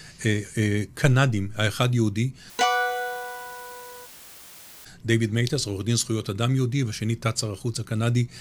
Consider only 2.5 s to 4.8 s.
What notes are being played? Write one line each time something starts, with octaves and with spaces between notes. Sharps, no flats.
B4 F#5 D6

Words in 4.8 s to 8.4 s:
דיוויד מייטס, עורך דין זכויות אדם יהודי, והשני תת-שר החוץ הקנדי